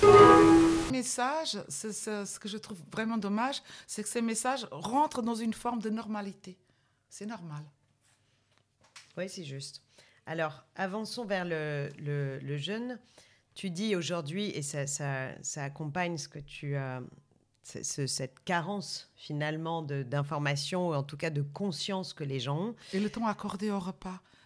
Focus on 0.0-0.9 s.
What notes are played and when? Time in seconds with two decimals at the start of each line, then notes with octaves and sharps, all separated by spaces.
0.02 G#4
0.08 F#4
0.13 G#3
0.18 E3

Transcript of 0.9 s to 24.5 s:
messages, ce que je trouve vraiment dommage, c'est que ces messages rentrent dans une forme de normalité. C'est normal. Oui, c'est juste. Alors, avançons vers le, le, le jeûne. Tu dis aujourd'hui, et ça, accompagne ce que tu as, ce- cette carence finalement d'information, ou en tout cas de conscience que les gens ont. Et le temps accordé au repas.